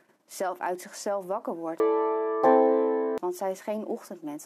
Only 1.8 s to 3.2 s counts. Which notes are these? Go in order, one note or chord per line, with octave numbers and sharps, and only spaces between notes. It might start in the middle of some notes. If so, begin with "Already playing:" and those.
Already playing: E4 A4 D5
C4 E4 A4 D5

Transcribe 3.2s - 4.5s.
Want zij is geen ochtendmens.